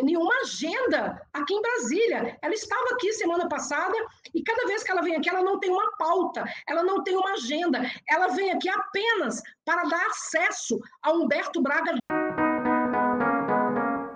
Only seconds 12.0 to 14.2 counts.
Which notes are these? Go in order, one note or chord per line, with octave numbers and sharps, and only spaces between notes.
D#4 F#4
B3 D#4
B3 D#4
G#3 B3
A#3 C#4
G#3 B3
A#3 C#4